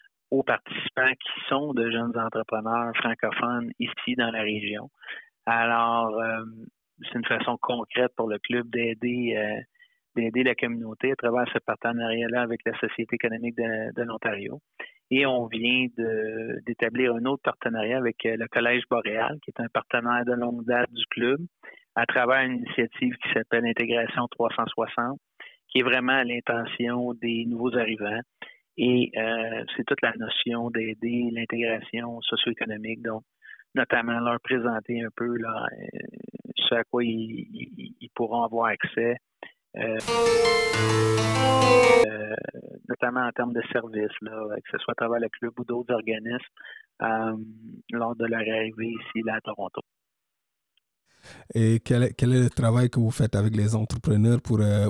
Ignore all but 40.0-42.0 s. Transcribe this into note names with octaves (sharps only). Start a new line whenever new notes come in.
A#3
A4
C6
A2
A4
A3
C4
B3
A#3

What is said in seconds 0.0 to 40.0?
aux participants qui sont de jeunes entrepreneurs francophones ici dans la région. Alors, euh, c'est une façon concrète pour le club d'aider euh, d'aider la communauté à travers ce partenariat-là avec la Société économique de l'Ontario. Et on vient d'établir un autre partenariat avec euh, le Collège Boréal, qui est un partenaire de longue date du club, à travers une initiative qui s'appelle Intégration 360, qui est vraiment à l'intention des nouveaux arrivants. Et euh, c'est toute la notion d'aider l'intégration socio-économique, donc notamment leur présenter un peu là, ce à quoi ils, pourront avoir accès,